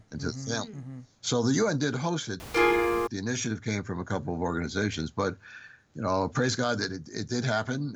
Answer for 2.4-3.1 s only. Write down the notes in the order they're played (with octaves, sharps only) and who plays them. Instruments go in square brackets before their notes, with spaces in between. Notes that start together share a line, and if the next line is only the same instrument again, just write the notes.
[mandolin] A#3 F4 G#4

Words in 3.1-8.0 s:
The initiative came from a couple of organizations, but you know, praise God that it, it did happen.